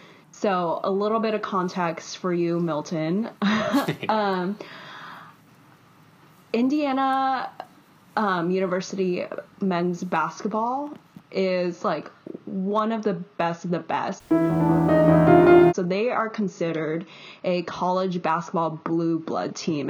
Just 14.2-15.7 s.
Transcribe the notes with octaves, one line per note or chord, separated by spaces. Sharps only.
E3 E4
E2
D4
E2
E2 D#4
E2 E4
C3 F4
E2 F4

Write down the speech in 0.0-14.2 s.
So a little bit of context for you, Milton. um, Indiana um, University men's basketball is like one of the best of the best.